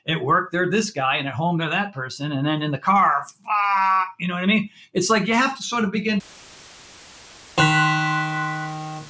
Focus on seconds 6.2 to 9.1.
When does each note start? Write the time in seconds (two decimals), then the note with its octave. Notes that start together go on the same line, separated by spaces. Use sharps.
7.58 D#3 C6 F#6 B6